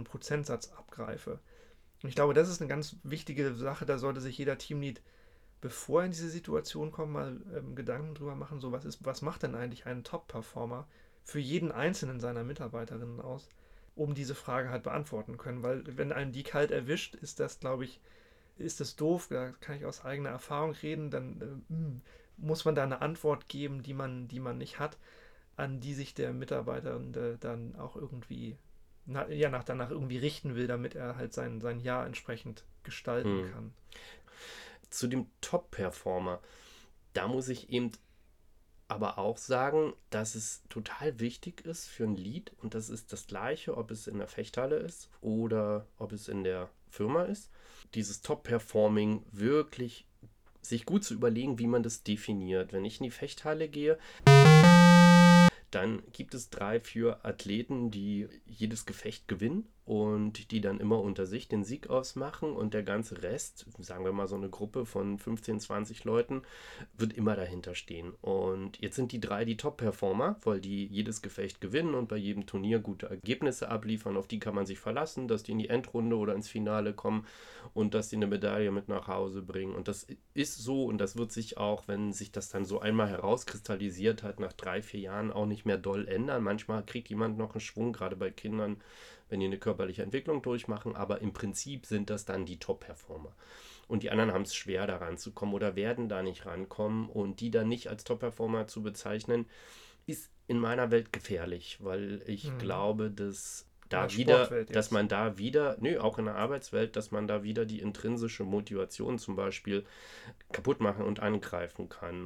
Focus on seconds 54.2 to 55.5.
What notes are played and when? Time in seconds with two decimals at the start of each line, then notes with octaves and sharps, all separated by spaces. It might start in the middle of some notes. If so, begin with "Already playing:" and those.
54.27 C#3
54.45 D#3
54.63 F3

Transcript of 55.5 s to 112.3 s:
dann gibt es drei, vier Athleten, die jedes Gefecht gewinnen und die dann immer unter sich den Sieg ausmachen und der ganze Rest, sagen wir mal so eine Gruppe von 15, 20 Leuten, wird immer dahinter stehen. Und jetzt sind die drei die Top-Performer, weil die jedes Gefecht gewinnen und bei jedem Turnier gute Ergebnisse abliefern. Auf die kann man sich verlassen, dass die in die Endrunde oder ins Finale kommen und dass die eine Medaille mit nach Hause bringen. Und das ist so und das wird sich auch, wenn sich das dann so einmal herauskristallisiert hat, nach drei, vier Jahren auch nicht mehr doll ändern. Manchmal kriegt jemand noch einen Schwung, gerade bei Kindern wenn die eine körperliche Entwicklung durchmachen, aber im Prinzip sind das dann die Top-Performer. Und die anderen haben es schwer, da ranzukommen oder werden da nicht rankommen. Und die dann nicht als Top-Performer zu bezeichnen, ist in meiner Welt gefährlich, weil ich mhm. glaube, dass da wieder, dass man da wieder, nö, auch in der Arbeitswelt, dass man da wieder die intrinsische Motivation zum Beispiel kaputt machen und angreifen kann.